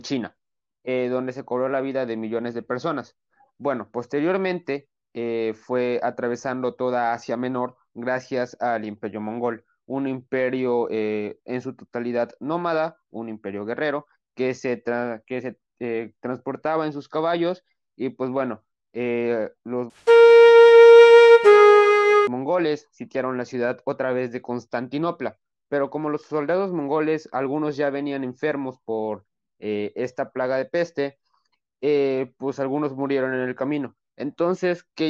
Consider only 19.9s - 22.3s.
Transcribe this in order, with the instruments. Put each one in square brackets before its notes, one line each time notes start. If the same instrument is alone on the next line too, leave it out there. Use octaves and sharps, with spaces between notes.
[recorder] A#4
G#4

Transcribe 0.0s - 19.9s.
China eh, donde se cobró la vida de millones de personas. Bueno, posteriormente eh, fue atravesando toda Asia Menor gracias al imperio mongol, un imperio eh, en su totalidad nómada, un imperio guerrero, que se, que se transportaba en sus caballos y pues bueno, los